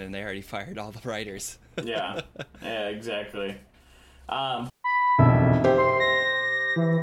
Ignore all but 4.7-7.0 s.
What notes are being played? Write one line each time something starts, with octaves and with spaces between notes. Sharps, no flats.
B5
E1 B1 F2 E5
G4 C5
C6
A#6
E3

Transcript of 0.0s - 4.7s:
and they already fired all the writers. yeah, yeah, exactly. Um,